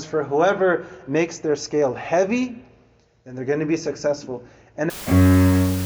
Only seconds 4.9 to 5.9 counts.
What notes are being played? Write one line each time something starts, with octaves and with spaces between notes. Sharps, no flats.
F#2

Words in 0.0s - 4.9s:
for whoever makes their scale heavy, then they're going to be successful. And